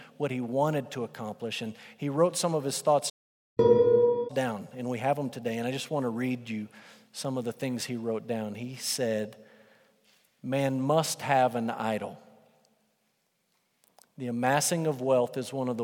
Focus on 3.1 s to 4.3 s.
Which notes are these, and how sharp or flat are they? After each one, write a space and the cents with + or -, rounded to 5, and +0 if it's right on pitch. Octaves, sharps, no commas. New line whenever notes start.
B4 -45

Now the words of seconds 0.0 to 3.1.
what he wanted to accomplish. And he wrote some of his thoughts